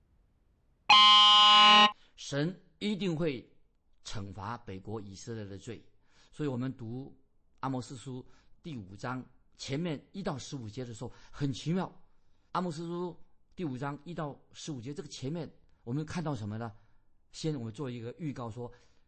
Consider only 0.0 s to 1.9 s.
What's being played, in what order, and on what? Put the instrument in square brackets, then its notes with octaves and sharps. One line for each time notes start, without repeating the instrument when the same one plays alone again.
[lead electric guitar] G#5 C6